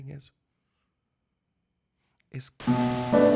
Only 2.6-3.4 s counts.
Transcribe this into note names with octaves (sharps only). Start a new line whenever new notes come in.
B2
A3 D4 B4 D5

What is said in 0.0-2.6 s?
en eso. Es,